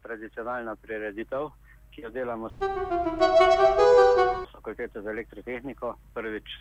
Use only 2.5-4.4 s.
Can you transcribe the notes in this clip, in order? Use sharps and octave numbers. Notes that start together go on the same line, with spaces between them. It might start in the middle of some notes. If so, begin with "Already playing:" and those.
G4
F#4
F4
E4
F#4 E5
E5
F#4
E5
G4
E5
G#4 B4
G4
F#4